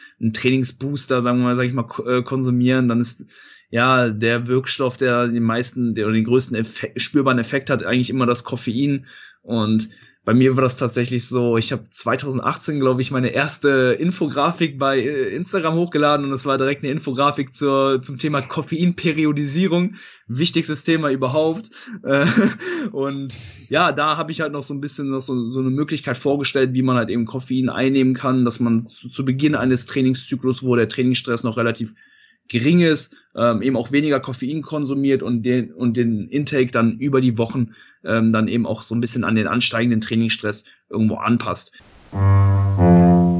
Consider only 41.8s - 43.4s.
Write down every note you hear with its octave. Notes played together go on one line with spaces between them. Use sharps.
G2
F2